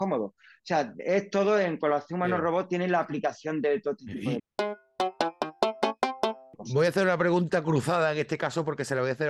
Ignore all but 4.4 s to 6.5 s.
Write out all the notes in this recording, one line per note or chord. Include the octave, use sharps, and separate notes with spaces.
G#3
F#3
E3
D#3
A3
A3 C#4
C4
A3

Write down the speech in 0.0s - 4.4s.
cómodo. O sea, es todo en colaboración humano-robot, tiene la aplicación de todo este tipo de